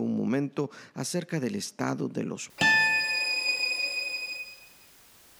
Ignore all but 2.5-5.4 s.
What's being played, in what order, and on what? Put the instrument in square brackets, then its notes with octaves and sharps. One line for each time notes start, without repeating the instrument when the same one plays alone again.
[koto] A5 [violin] D#7